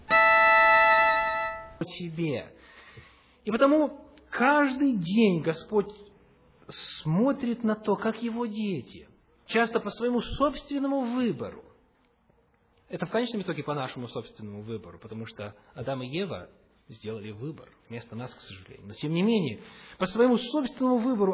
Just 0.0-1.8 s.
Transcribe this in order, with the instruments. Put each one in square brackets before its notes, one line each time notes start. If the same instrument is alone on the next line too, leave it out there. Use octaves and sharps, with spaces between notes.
[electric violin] E5 A5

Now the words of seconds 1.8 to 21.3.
Тебе. И потому каждый день Господь смотрит на то, как Его дети, часто по своему собственному выбору, это в конечном итоге по нашему собственному выбору, потому что Адам и Ева сделали выбор вместо нас, к сожалению. Но тем не менее, по своему собственному выбору